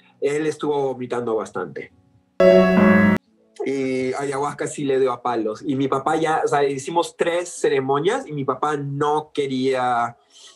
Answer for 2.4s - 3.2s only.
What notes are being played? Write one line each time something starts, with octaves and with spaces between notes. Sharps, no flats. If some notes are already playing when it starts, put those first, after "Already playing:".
Already playing: F#3 C#5 E5
F#3
G#2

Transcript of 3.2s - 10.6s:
Y ayahuasca sí le dio a palos. Y mi papá ya, o sea, hicimos tres ceremonias y mi papá no quería